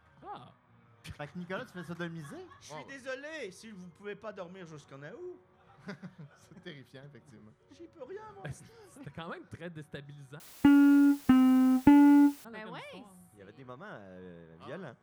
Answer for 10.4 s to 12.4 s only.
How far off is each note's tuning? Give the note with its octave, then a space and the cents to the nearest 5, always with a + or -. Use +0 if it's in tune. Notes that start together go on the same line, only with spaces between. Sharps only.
C#4 +40
C4 -25
D4 -40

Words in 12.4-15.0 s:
Là, Ben comme ouais. histoire. Il y avait des moments euh, violents.